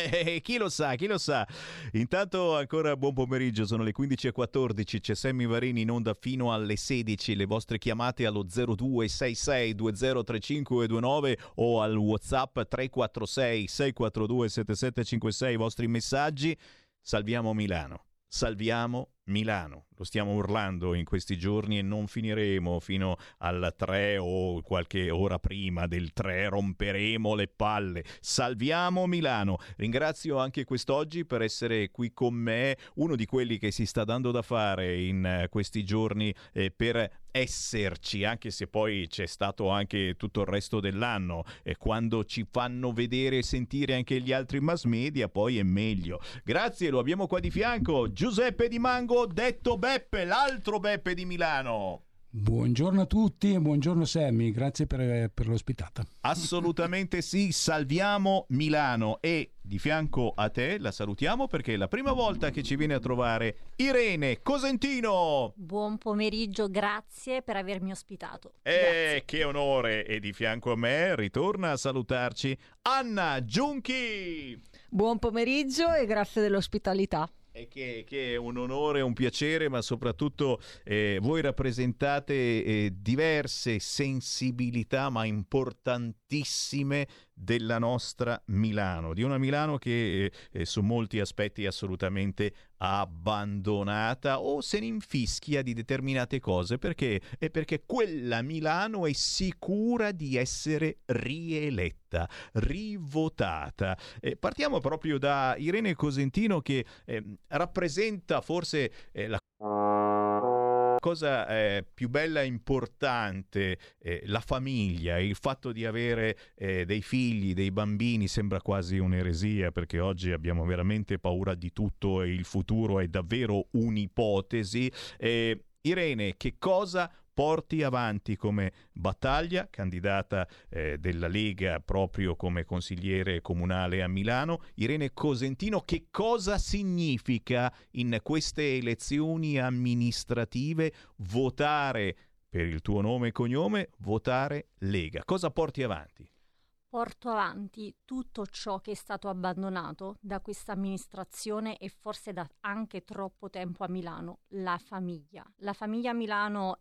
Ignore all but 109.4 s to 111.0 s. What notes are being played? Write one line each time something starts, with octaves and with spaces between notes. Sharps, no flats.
G#2
B2